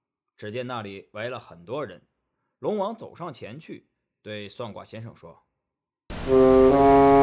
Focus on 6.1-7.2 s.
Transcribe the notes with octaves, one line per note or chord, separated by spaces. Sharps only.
C3
C#3